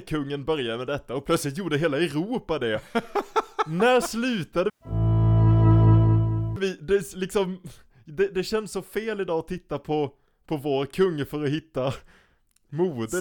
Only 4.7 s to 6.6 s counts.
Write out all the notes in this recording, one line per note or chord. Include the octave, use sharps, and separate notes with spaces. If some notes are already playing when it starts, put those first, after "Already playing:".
A1 E4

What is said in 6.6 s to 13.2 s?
vi, det liksom, det, det känns så fel idag att titta på, på vår kung för att hitta mode